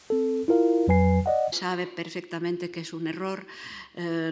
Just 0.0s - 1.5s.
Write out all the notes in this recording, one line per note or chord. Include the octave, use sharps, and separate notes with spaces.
C4 A4
E4 F4 A#4 F5
F2 F#3 B4 G#5 C7
D5 D#5 F#5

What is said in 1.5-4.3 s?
sabe perfectamente que es un error, eh,